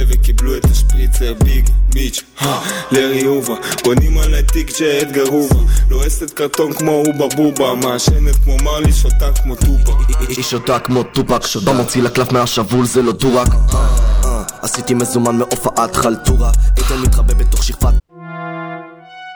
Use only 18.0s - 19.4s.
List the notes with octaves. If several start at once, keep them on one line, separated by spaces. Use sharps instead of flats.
E3 F4
F#5